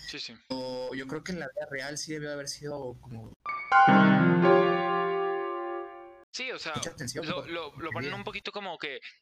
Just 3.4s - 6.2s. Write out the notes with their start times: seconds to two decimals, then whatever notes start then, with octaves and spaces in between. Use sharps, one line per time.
3.46 D6 C#7
3.72 G5 C6 F6 F#6
3.87 C3 D#3 G3
4.20 F3
4.42 F4 G4 C#5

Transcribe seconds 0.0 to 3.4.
Sí, sí. O yo creo que en la vida real sí debió haber sido como...